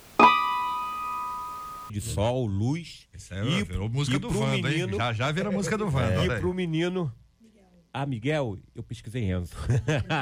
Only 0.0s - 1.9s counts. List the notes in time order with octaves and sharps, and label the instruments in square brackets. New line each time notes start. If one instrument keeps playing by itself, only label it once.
[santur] B5 D6 D#6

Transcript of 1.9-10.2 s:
de sol, luz. isso aí virou música e do pro Wanda, hein? menino- Já, já vira música do Wanda. E olha aí. pro menino. Ah, Miguel, eu pesquisei Enzo.